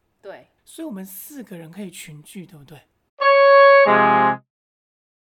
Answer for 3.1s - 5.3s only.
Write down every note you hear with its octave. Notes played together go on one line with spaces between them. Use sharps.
C#5
C3 F3 G#3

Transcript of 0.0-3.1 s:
对。所以我们四个人可以群聚，对不对？